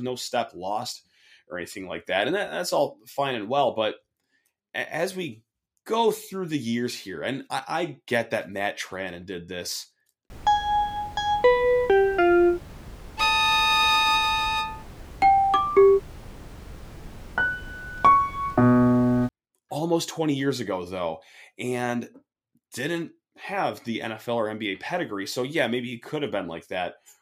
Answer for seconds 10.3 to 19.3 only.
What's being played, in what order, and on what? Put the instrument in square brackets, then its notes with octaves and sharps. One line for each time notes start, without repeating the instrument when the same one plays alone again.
[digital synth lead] G#5
G#5
B4
G4
F4
[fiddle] A5 D#6
[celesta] G5
D6
G4
[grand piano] F#6
C#6
B2